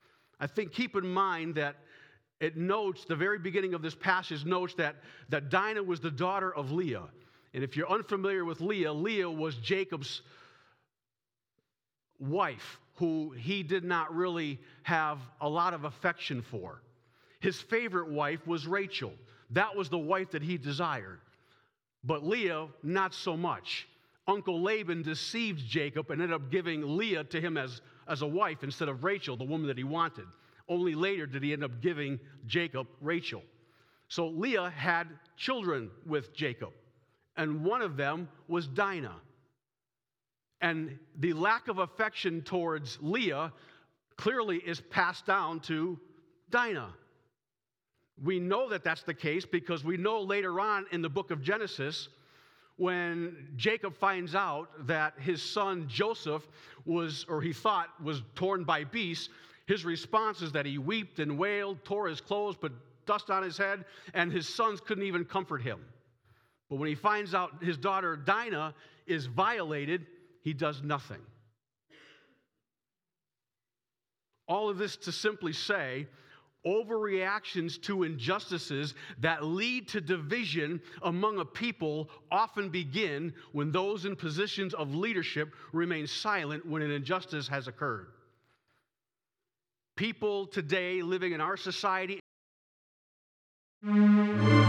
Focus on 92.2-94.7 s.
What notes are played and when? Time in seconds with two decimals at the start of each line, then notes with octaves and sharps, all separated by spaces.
93.81 G#3
94.31 A2 D4 C6